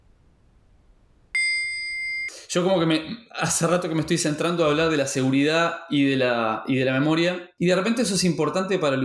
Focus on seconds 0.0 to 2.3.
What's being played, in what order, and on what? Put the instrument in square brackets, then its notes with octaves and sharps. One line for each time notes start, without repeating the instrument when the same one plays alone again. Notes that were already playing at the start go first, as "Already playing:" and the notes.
[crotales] C7